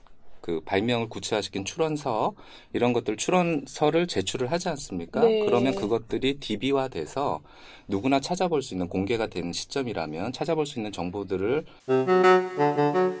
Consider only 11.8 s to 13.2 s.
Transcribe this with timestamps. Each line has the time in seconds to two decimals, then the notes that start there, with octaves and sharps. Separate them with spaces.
11.89 C3
12.07 F#3
12.23 F#3
12.58 D3
12.76 D3
12.94 F#3